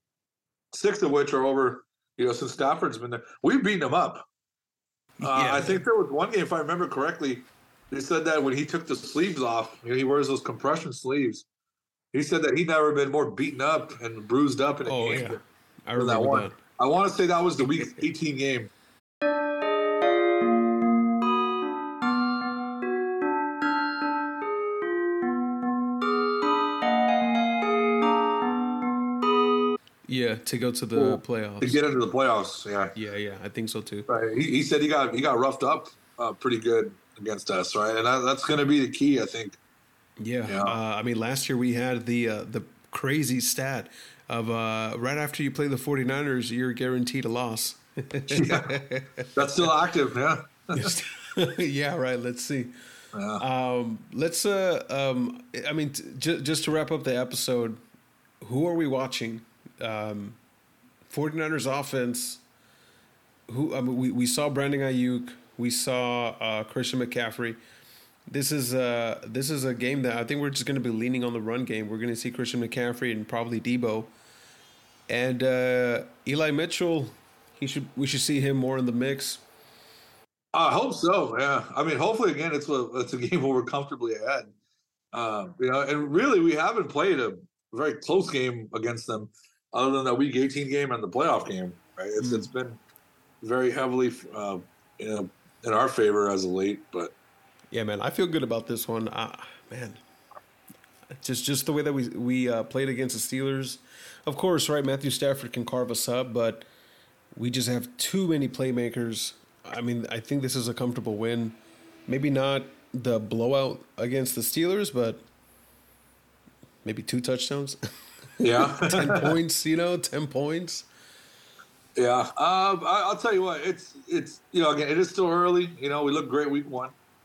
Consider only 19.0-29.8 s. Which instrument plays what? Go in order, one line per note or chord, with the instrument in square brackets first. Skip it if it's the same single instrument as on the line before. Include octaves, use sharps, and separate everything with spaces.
[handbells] D4 D5
G#4 D#5
F4 D5 F5
A#3
A#3
F#4 B5 D#6
D4
B3 D6 F6
B3
F#4
D4
D4 F6 G#6
D4
G#4
F4
B3
B3
G#4 D6 F6
D4 B5 D#6
A#3 D#5 F#5
F5 G#5
A#3
F5 G#5
G#4 F5 G#5
D4 A#5 D6
B3
B3
G#4 B5 D#6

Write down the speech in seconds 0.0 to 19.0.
six of which are over. You know, since Stafford's been there, we've beaten them up. Uh, Yeah. I think there was one game, if I remember correctly, they said that when he took the sleeves off, you know, he wears those compression sleeves. He said that he'd never been more beaten up and bruised up in a Oh game yeah, than I than that one. that. I want to say that was the week 18 game